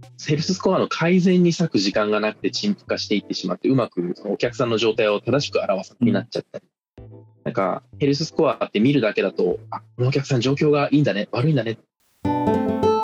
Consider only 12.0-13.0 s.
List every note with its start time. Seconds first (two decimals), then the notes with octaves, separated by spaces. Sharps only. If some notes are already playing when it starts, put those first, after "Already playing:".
12.25 B2 D4
12.47 A3
12.54 C4
12.68 A3
12.83 A4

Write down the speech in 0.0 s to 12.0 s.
ヘルススコアの改善に割く時間がなくて陳腐化していってしまって、うまくお客さんの状態を正しく表さになっちゃったり。なんか、ヘルススコアって見るだけだと、あ、このお客さん状況がいいんだね、悪いんだね、